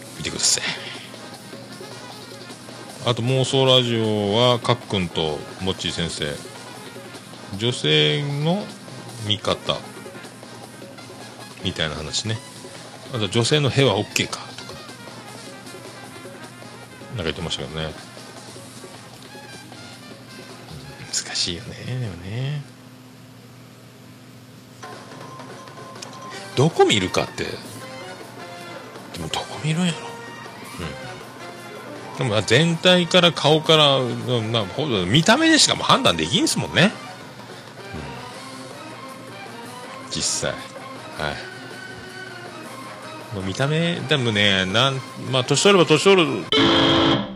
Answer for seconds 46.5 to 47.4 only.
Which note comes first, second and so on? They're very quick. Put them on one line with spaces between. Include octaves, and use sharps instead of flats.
A4 C#4 E4 G3 C5